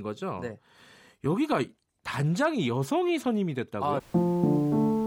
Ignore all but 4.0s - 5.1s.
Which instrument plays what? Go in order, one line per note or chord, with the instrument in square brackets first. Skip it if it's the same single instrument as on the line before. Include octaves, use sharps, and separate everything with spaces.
[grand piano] F3
D3
A3